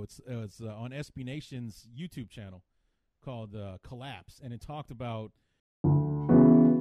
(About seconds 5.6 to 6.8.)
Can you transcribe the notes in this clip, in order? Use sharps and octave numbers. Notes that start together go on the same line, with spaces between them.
D2
C#3 E3 B3 F#4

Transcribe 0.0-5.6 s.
It's uh, it's uh, on SB Nation's YouTube channel called uh, Collapse, and it talked about